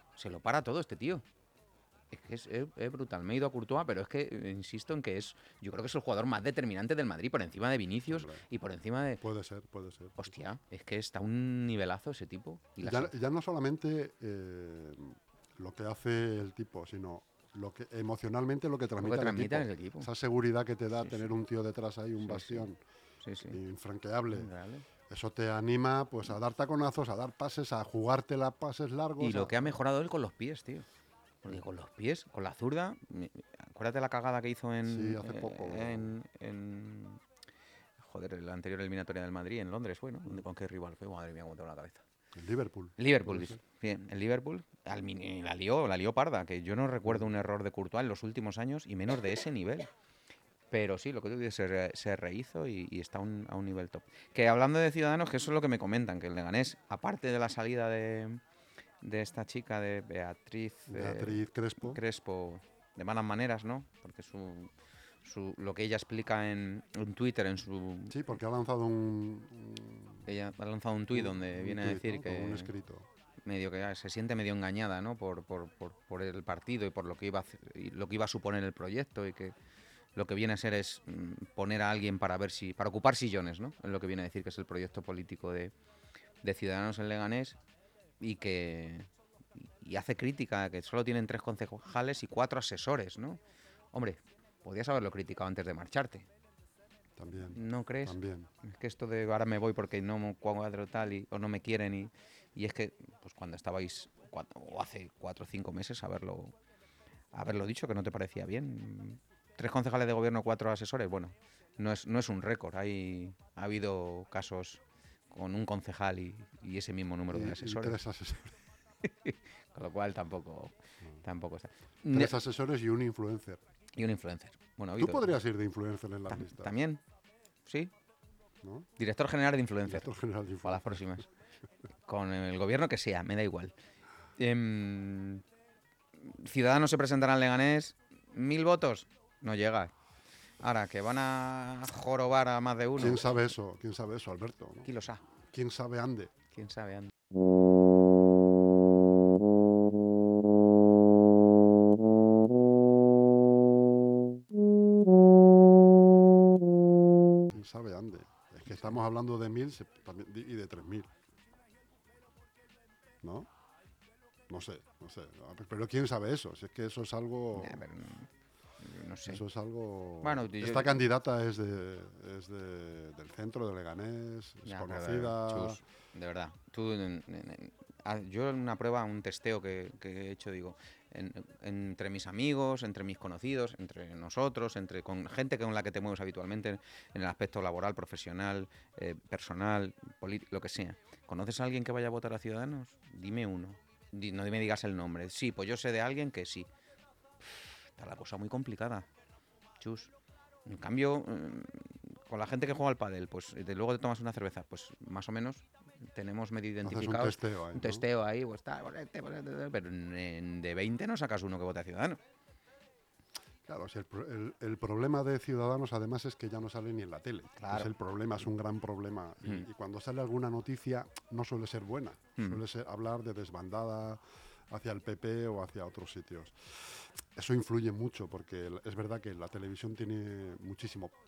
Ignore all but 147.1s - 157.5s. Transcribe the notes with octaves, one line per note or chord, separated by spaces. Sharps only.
F#2
G#2
G#2
G#2
A2
B2
G#3
F#3
F3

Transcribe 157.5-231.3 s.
¿Quién sabe ande? Es que estamos hablando de mil y de tres mil. ¿No? No sé, no sé. Pero ¿quién sabe eso? Si es que eso es algo... Nah, pero, mm, no sé. Eso es algo... Bueno, yo- Esta candidata es, de, es de- del centro de Leganés, es Ya, pero, conocida... Chus, de verdad. Tú, yo en una prueba, un testeo que, he hecho, digo, en- entre mis amigos, entre mis conocidos, entre nosotros, entre con gente con la que te mueves habitualmente en el aspecto laboral, profesional, eh, personal, lo que sea. ¿Conoces a alguien que vaya a votar a Ciudadanos? Dime uno. No me digas el nombre. Sí, pues yo sé de alguien que sí. Está la cosa muy complicada. Chus. En cambio, mm, con la gente que juega al pádel, pues de luego te tomas una cerveza, pues más o menos tenemos medio Haces un testeo ahí, un ¿no? testeo ahí, pues pero en- de 20 no sacas uno que vote a Ciudadanos. Claro, si el, el- el problema de Ciudadanos además es que ya no sale ni en la tele. Claro. Es el problema, es un gran problema. Y, Mm. y cuando sale alguna noticia no suele ser buena. Mm. Suele ser hablar de desbandada hacia el PP o hacia otros sitios. Eso influye mucho porque es verdad que la televisión tiene muchísimo